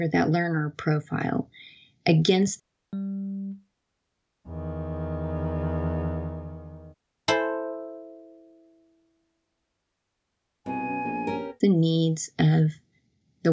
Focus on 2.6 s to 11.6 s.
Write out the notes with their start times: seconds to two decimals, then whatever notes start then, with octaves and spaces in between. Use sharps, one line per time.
2.93 G3
4.47 E2 D#3
7.28 E4 A4 C5
10.66 C2 B2 G#5
10.88 F#2
11.04 A#1
11.27 C#4 G4 A#4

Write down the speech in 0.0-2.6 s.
or that learner profile, against